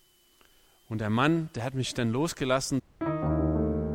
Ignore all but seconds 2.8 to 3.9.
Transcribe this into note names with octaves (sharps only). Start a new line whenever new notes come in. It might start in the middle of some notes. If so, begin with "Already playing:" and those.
E4
D#3 D#4
D#2 D#4
E4
D#2
A3
D#3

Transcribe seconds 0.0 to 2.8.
Und der Mann, der hat mich dann losgelassen,